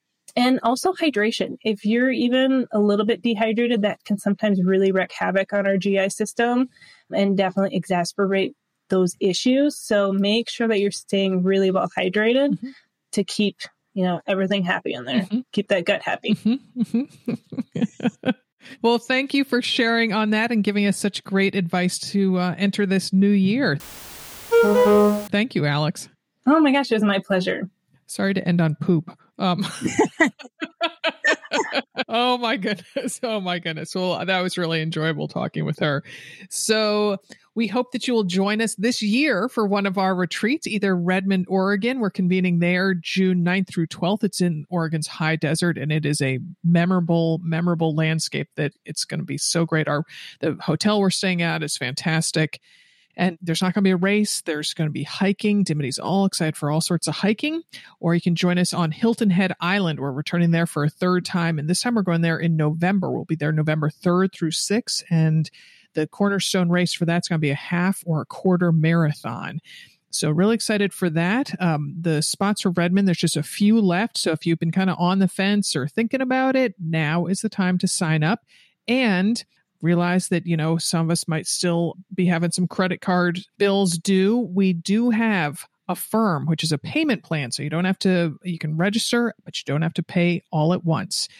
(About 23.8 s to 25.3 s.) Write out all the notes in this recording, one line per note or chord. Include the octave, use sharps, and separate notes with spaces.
A#4
G#3
B4
G#3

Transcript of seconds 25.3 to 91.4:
Thank you, Alex. Oh my gosh, it was my pleasure. Sorry to end on poop. Um, oh my goodness. Oh my goodness. Well, that was really enjoyable talking with her. So we hope that you will join us this year for one of our retreats, either Redmond, Oregon. We're convening there June 9th through 12th. It's in Oregon's high desert and it is a memorable, memorable landscape that it's going to be so great. Our, the hotel we're staying at is fantastic and there's not going to be a race. There's going to be hiking. Dimity's all excited for all sorts of hiking. Or you can join us on Hilton Head Island. We're returning there for a third time. And this time we're going there in November. We'll be there November 3rd through 6th. And the cornerstone race for that's going to be a half or a quarter marathon. So really excited for that. Um, the spots for Redmond, there's just a few left. So if you've been kind of on the fence or thinking about it, now is the time to sign up. And realize that, you know, some of us might still be having some credit card bills due. We do have Affirm, which is a payment plan. So you don't have to, you can register, but you don't have to pay all at once.